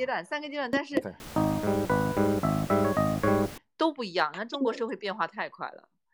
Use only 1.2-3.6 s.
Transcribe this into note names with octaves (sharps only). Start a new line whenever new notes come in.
G#1 D#4
G#2 G3
G#1 B4
G#2 G3
G#1 E5
G#2 G3 E5
C#5
G#1 D#5
G#2 G3 C#5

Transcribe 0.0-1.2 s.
段，三个阶段，但是